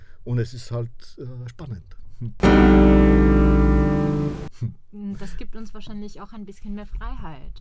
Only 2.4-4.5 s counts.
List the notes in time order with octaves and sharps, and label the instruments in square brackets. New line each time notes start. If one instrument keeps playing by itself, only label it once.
[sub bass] A#1 [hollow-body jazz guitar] F2 B2 D3 [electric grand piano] G3 D#4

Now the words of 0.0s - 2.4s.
und es ist halt äh, spannend.